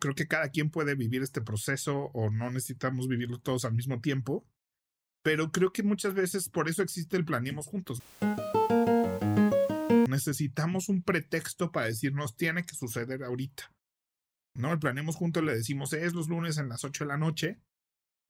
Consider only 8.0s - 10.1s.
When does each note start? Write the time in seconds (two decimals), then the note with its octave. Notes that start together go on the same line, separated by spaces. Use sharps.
8.22 G#3
8.38 D#5
8.54 A4
8.70 A#3
8.87 A#3
9.04 F#2
9.21 G#2
9.37 G#3
9.51 C#5
9.69 D#4
9.90 A#3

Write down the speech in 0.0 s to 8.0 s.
Creo que cada quien puede vivir este proceso o no necesitamos vivirlo todos al mismo tiempo. Pero creo que muchas veces por eso existe el planeemos juntos.